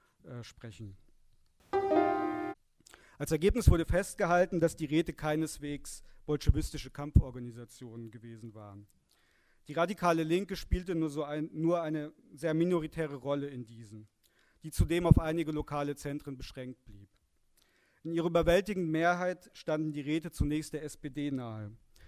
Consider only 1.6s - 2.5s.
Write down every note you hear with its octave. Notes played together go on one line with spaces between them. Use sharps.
G4
D#4
F4